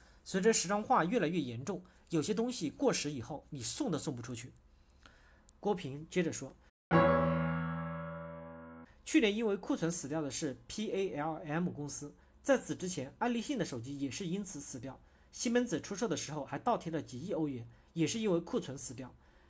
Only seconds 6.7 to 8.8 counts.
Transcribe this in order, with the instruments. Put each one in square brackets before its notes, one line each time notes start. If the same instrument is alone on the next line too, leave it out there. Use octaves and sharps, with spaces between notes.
[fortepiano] E2 E3 C#5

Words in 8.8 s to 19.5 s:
：“去年因为库存死掉的是 PALM 公司，在此之前，爱立信的手机也是因此死掉。西门子出售的时候还倒贴了几亿欧元，也是因为库存死掉。